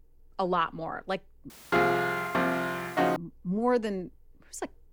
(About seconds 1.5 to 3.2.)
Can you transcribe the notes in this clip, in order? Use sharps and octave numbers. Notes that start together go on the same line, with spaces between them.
C2 C3 F3 F4 G#4
C2 C3 F3
C#3 F3 D#4 F#4